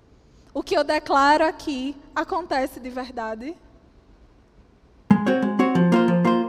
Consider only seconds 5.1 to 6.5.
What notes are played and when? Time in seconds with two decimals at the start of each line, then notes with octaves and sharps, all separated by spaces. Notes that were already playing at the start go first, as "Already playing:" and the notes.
5.11 G#3
5.27 C4 F#4 C#5
5.42 G#3
5.59 C4 F#4 C#5
5.75 F3
5.92 A#3 F4 C5
6.08 F3
6.24 A#3 F4 C5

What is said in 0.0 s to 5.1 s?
O que eu declaro aqui acontece de verdade?